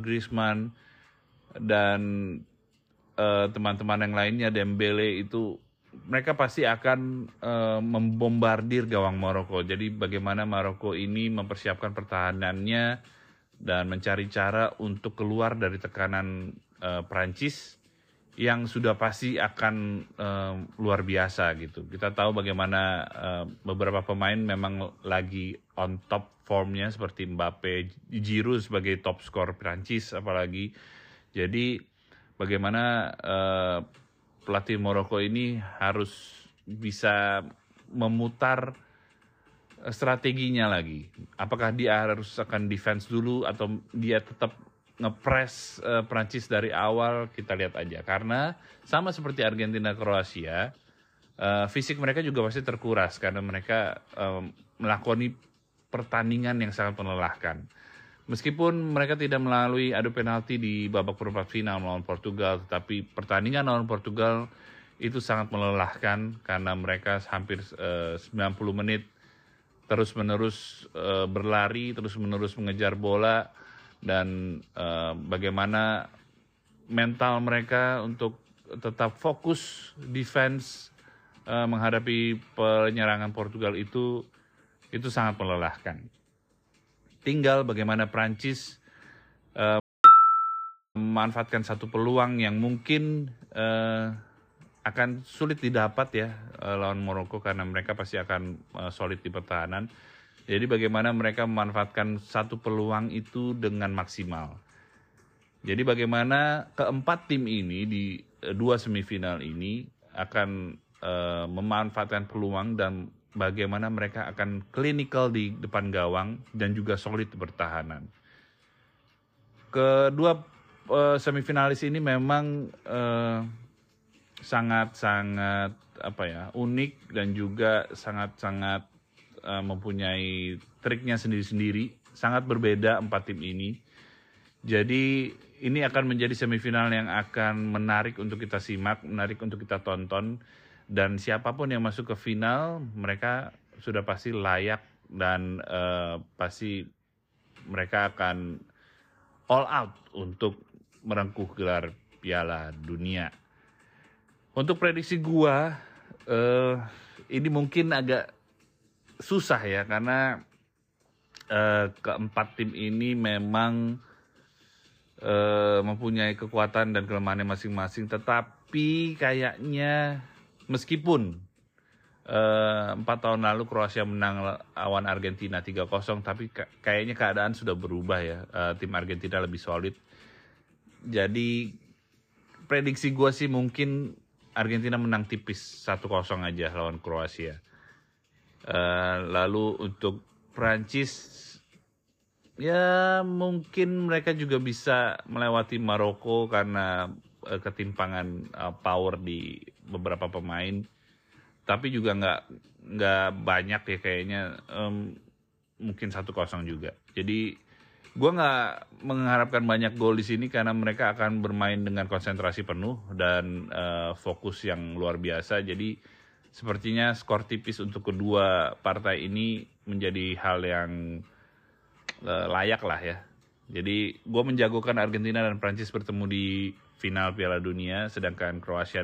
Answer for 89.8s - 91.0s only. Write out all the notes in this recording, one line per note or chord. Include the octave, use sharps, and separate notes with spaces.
E6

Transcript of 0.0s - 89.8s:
Griezmann, dan eh, teman-teman uh, yang lainnya Dembele itu mereka pasti akan uh, membombardir gawang Maroko. Jadi bagaimana Maroko ini mempersiapkan pertahanannya dan mencari cara untuk keluar dari tekanan uh, Prancis yang sudah pasti akan uh, luar biasa gitu. Kita tahu bagaimana uh, beberapa pemain memang lagi on top formnya seperti Mbappe, Giroud sebagai top skor Prancis apalagi. Jadi bagaimana uh, pelatih Maroko ini harus bisa memutar strateginya lagi. Apakah dia harus akan defense dulu atau dia tetap ngepres uh, Prancis dari awal kita lihat aja karena sama seperti Argentina Kroasia uh, fisik mereka juga pasti terkuras karena mereka um, melakoni pertandingan yang sangat melelahkan. Meskipun mereka tidak melalui adu penalti di babak perempat final melawan Portugal, tetapi pertandingan melawan Portugal itu sangat melelahkan karena mereka hampir eh, uh, 90 menit terus-menerus uh, berlari, terus-menerus mengejar bola dan uh, bagaimana mental mereka untuk tetap fokus defense uh, menghadapi penyerangan Portugal itu itu sangat melelahkan. Tinggal bagaimana Prancis uh,